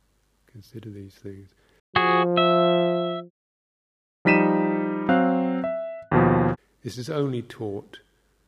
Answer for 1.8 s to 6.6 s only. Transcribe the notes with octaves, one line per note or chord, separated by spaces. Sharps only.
F3 F#4 G#4
E5
F3 G3 D#4 B6 D#7 E7
F#3 C4 F5 F#6
E5
D#2 B2 F3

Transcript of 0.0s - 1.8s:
Consider these things.